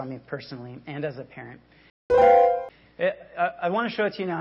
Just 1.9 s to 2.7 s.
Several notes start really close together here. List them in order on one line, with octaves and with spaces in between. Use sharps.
B4 C5 G5 F5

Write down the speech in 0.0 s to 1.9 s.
on me personally and as a parent.